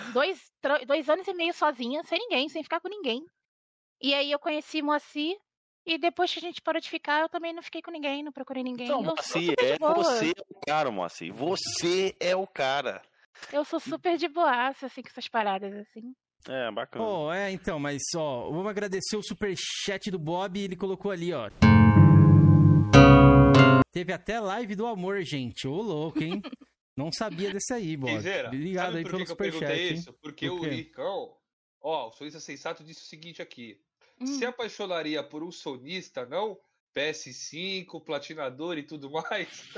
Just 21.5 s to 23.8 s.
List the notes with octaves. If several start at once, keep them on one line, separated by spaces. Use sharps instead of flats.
F1 G#2 A3
G2 D3 E3
C2 C#3 B3
C3 F5